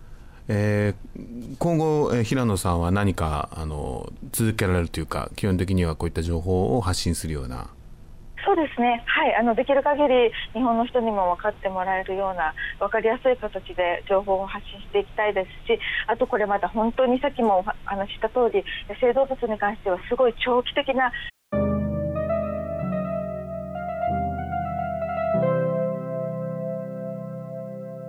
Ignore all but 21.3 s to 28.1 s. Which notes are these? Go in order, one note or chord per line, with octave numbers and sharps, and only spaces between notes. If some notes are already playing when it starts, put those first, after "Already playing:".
E2 C3 D#3 G#3 D5
D#5
E5
D#5
D#2 C#3 F#3 E5
D#5
E5
F5
E5
F5
E2 C3 D#3 G3
F#5
F5
E5
F5
E5
F5
E5
C3 E3 G3
C5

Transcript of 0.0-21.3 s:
えー、今後、えー、平野さんは何かあの続けられるというか基本的にはこういった情報を発信するようなそうですね、はい、あのできる限り日本の人にも分かってもらえるような分かりやすい形で情報を発信していきたいですしあとこれまた本当にさっきもお話した通り野生動物に関してはすごい長期的な